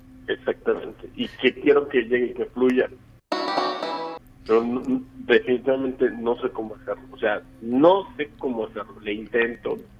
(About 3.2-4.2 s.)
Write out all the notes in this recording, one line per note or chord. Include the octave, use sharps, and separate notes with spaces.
E4 F#4
G4
C#4 F#4
E3 E4